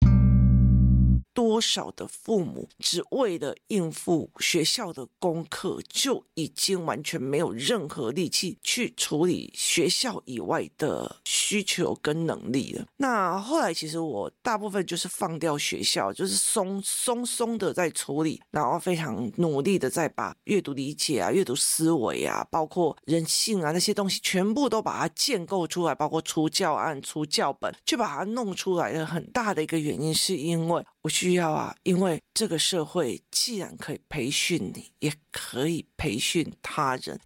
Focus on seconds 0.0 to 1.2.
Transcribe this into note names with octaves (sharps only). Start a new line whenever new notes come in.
B1 G3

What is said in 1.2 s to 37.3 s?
多少的父母只为了应付学校的功课，就已经完全没有任何力气去处理学校以外的需求跟能力了。那后来其实我大部分就是放掉学校，就是松松松的在处理，然后非常努力的在把阅读理解啊、阅读思维啊、包括人性啊那些东西全部都把它建构出来，包括出教案、出教本，去把它弄出来的很大的一个原因，是因为我需要啊，因为这个社会既然可以培训你，也可以培训他人。